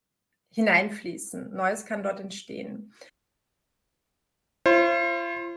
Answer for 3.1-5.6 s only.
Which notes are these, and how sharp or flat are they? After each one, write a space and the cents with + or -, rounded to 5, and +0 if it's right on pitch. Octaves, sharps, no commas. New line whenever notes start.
F4 -40 C5 +30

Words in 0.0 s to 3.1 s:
hineinfließen. Neues kann dort entstehen.